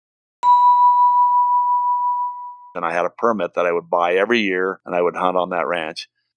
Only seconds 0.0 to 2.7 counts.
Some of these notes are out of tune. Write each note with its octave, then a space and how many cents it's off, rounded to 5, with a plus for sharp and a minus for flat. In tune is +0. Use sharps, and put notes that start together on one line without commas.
B5 -10